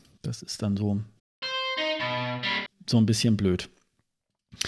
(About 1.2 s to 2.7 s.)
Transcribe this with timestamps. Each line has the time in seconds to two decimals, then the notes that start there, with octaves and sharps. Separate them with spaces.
1.43 C5
1.77 D#4
2.00 B2
2.43 G3 A#3